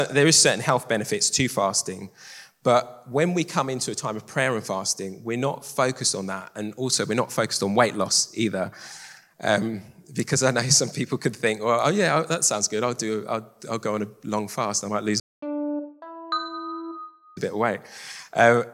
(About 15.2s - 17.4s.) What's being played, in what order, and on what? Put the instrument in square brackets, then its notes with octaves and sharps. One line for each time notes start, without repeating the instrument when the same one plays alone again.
[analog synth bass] D4
E4
[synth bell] D#6